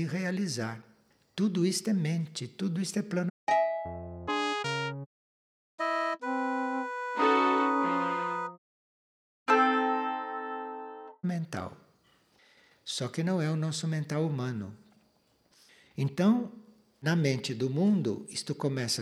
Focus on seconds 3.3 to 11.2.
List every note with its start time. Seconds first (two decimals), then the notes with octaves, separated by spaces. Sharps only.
3.48 D#5 E5 G#5
3.85 F2
4.28 D4 G#4 C6
4.64 C#3 A#4
5.80 E4 D#5
6.22 C4 B4
7.17 C#4 D#4 F#4 A4 A#5 D#6
7.82 F3
9.48 C4 D#4 A4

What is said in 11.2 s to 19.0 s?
mental. Só que não é o nosso mental humano. Então, na mente do mundo, isto começa